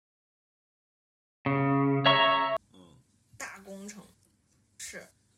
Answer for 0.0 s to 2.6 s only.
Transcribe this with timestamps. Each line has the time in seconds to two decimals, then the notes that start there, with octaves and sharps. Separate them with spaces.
1.46 C#3
2.06 C#5 E5 A#5 C#6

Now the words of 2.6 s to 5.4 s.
嗯，大工程是，